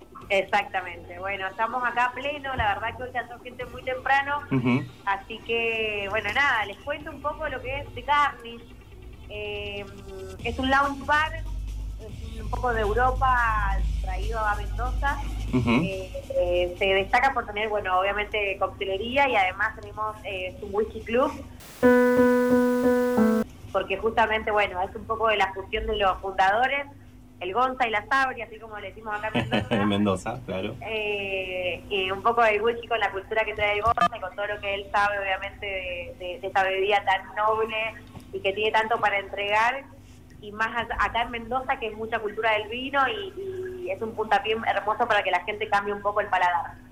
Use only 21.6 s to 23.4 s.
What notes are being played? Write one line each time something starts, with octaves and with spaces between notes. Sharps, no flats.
B3
B3
B3
B3
A3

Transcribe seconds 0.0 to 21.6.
Exactamente, bueno, estamos acá a pleno, la verdad que hoy cantó gente muy temprano, así que, bueno, nada, les cuento un poco lo que es The Garnish. Eh, es un lounge bar, un poco de Europa traído a Mendoza. Eh, eh, se destaca por tener, bueno, obviamente coctelería y además tenemos eh, su whisky club,